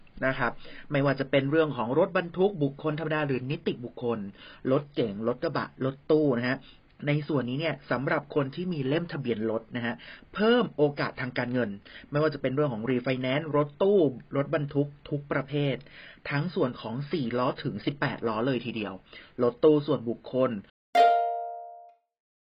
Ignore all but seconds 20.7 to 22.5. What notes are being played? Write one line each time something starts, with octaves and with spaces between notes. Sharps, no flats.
A#4 D#5 F5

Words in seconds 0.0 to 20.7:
นะครับไม่ว่าจะเป็นเรื่องของรถบรรทุกบุคคลธรรมดาหรือนิติบุคคลรถเก๋งรถกระบะ รถตู้นะฮะในส่วนนี้เนี่ยสำหรับคนที่มีเล่มทะเบียนรถนะฮะเพิ่มโอกาสทางการเงินไม่ว่าจะเป็นเรื่องของรีไฟแนนซ์รถตู้รถบรรทุกทุกประเภท ทั้งส่วนของ 4 ล้อถึง 18 ล้อเลยทีเดียว รถตู้ส่วนบุคคล